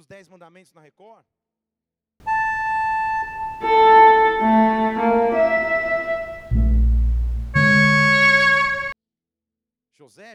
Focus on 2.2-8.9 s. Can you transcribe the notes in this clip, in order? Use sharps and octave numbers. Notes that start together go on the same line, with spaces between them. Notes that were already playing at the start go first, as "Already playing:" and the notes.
A5
A4
A3
A#3
E5
A#1 A3
D3 G#3 C#5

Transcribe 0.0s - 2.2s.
os Dez Mandamentos na Record.